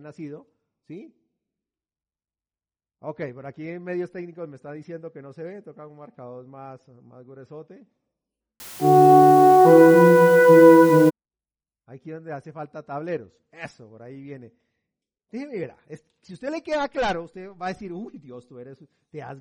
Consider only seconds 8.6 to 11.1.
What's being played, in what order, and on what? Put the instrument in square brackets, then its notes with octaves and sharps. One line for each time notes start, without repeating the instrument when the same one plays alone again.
[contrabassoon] D3 [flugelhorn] F#4
[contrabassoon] E3 [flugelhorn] B4
[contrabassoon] F3
E3
D#3